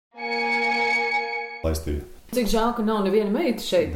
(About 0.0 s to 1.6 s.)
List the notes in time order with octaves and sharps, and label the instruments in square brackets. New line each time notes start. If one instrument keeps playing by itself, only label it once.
[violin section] A#3 G#5 C#7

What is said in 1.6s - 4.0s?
laistīja. Cik žēl, ka nav neviena meita šeit,